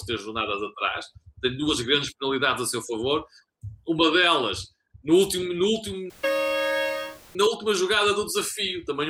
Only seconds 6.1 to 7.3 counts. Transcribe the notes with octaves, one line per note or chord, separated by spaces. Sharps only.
D#4 C#5